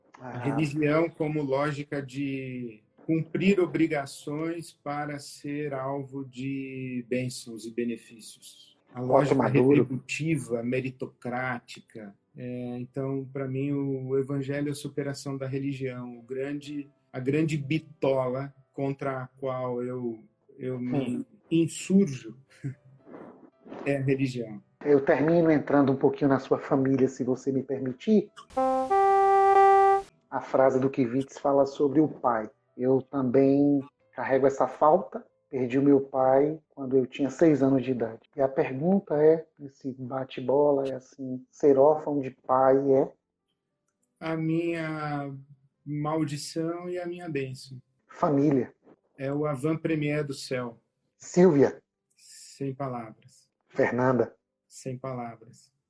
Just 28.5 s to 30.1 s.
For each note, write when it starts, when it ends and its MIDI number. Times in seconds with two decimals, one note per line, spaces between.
28.57 28.84 60
28.91 29.52 67
29.56 29.95 67